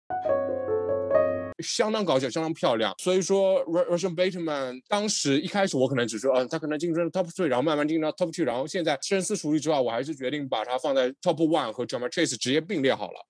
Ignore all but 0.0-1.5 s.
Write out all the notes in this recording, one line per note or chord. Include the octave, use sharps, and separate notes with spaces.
F#5
D#5
C#5
C5
A4
C#5
C#5
D#5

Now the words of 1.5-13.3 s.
相当搞笑，相当漂亮。所以说，Russian Bateman 当时一开始我可能只说，嗯，他可能竞争 Top Three，然后慢慢竞争到 Top Two，然后现在深思熟虑之后，我还是决定把它放在 Top One 和 Jamar Chase 直接并列好了。